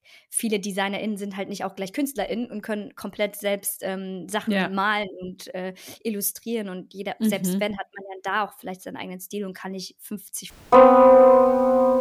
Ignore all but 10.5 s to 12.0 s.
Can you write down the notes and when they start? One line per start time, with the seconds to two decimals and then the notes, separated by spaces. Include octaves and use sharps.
10.72 B3 C4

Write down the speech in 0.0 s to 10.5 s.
viele DesignerInnen sind halt nicht auch gleich KünstlerInnen und können komplett selbst ähm, Sachen ja. malen und äh, illustrieren und jeder, mhm. selbst wenn, hat man ja da auch vielleicht seinen eigenen Stil und kann nicht 50